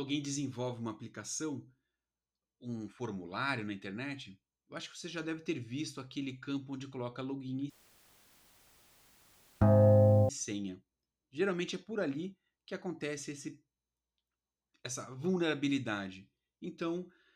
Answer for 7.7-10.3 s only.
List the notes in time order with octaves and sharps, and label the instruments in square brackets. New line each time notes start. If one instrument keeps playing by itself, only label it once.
[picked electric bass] G#2 [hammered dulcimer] C3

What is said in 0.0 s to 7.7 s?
alguém desenvolve uma aplicação, um formulário na internet, eu acho que você já deve ter visto aquele campo onde coloca login e